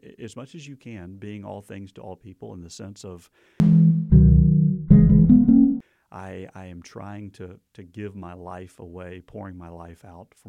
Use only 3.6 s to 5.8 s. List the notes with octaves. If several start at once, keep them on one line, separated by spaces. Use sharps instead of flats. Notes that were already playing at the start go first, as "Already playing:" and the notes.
Already playing: E3 G#3
C#2 B2 D#3 F#3
F#1 F#2 C#3 E3 G#3
E3 G#3
G#3 B3
A#3 C#4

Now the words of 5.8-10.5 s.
I, I am trying to, to give my life away, pouring my life out for